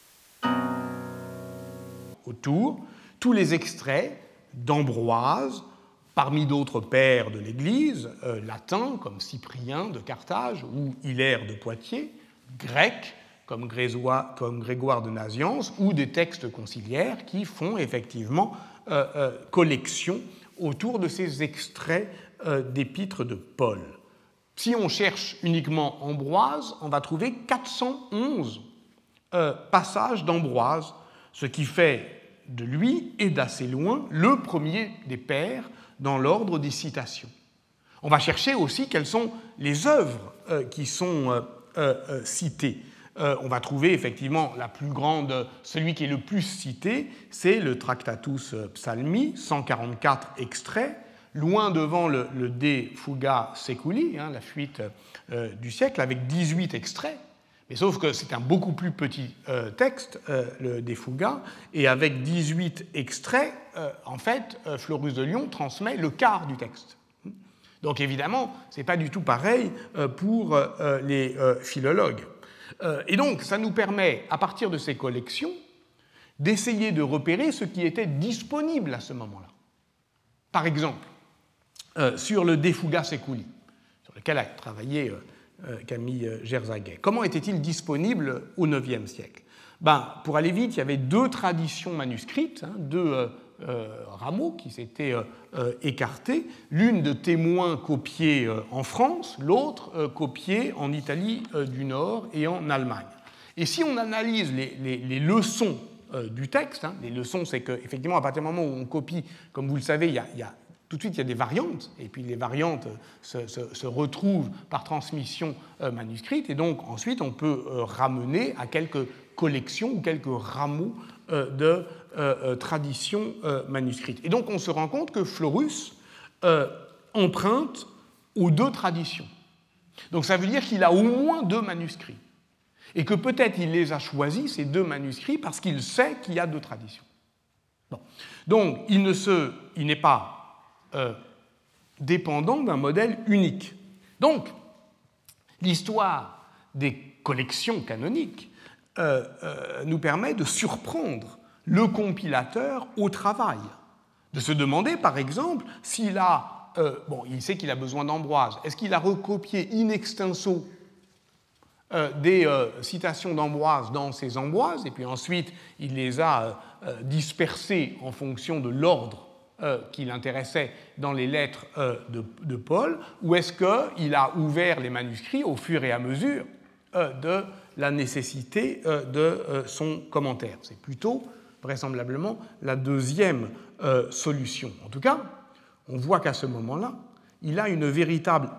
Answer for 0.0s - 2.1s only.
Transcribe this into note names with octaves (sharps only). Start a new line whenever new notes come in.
F#2 B2 C4 A#5 D#6 F#6